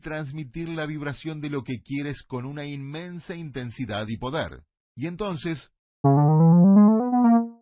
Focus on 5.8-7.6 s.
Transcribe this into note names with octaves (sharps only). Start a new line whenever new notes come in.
C#3
D3
D#3
E3
F3
G3
G#3
A3
B3
B3
A#3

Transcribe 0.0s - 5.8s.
transmitir la vibración de lo que quieres con una inmensa intensidad y poder. Y entonces